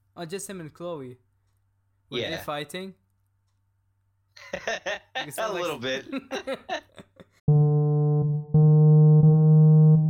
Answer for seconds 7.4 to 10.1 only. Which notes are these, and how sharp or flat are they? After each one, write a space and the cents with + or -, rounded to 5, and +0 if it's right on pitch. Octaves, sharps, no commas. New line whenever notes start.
D3 +20
D#3 -30
D#3 -5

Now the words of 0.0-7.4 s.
Oh, just him and Chloe. Were yeah. they fighting? a little bit.